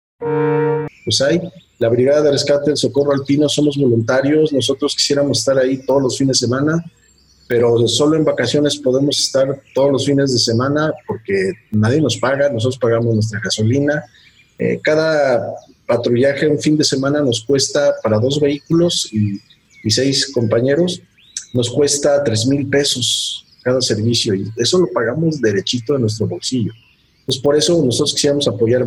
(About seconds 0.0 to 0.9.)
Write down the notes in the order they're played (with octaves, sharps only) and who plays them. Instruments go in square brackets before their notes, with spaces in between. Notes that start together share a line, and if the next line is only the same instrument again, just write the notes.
[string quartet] D3 [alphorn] A#4